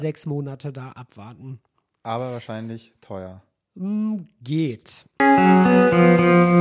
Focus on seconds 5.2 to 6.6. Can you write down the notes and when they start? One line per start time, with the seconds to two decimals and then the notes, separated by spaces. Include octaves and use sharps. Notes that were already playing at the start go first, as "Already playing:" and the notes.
Already playing: C#4 G#4
5.38 F#3
5.65 B3
5.92 F3
6.19 F3